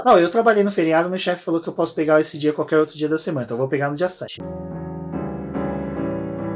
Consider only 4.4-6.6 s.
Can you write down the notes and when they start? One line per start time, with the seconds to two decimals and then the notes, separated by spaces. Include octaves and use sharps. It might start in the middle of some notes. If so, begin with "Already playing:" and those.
Already playing: E2 C#3 F#3
4.71 E2 C#3 F#3
5.13 D2 C#3 E3 G3
5.54 D2 C#3 E3 G3
5.96 A2 E3 G3 C#4
6.37 A2 E3 G3 C#4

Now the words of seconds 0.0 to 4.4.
Não, eu trabalhei no feriado, meu chefe falou que eu posso pegar esse dia qualquer outro dia da semana. Então eu vou pegar no dia 7.